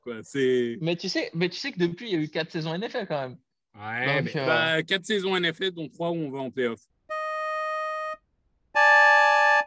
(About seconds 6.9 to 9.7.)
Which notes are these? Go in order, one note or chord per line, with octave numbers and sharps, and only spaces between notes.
D#5
D5 G#5 A5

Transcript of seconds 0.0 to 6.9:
Quoi. C'est... Mais tu sais, mais tu sais que depuis, il y a eu quatre saisons NFL quand même. Ouais, Donc, mais euh, bah, quatre saisons NFL, dont trois où on va en playoff.